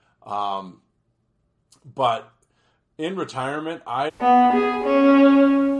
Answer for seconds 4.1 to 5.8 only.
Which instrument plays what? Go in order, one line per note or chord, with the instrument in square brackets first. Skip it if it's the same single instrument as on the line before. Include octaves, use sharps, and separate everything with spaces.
[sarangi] B3
G#4
C#4